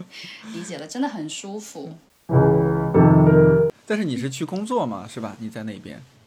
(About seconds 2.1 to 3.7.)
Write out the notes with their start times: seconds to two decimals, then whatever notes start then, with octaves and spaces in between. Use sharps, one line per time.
2.29 C#2 C#3 E3
2.94 F2 C3 D#3 A4
3.26 A#4